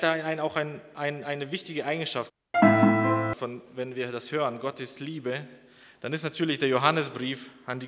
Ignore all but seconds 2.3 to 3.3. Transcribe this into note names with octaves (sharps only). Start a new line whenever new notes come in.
F5
A2 E5
A2
C4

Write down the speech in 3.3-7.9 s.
von, wenn wir das hören, Gott ist Liebe, dann ist natürlich der Johannesbrief an die